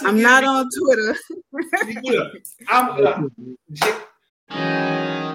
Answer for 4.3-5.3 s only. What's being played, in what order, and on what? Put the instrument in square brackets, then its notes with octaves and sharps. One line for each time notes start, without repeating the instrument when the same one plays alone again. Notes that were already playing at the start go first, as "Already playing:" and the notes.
[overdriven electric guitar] D#3 [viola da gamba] E3 C#4 [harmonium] F#3 G#3 [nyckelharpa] G#5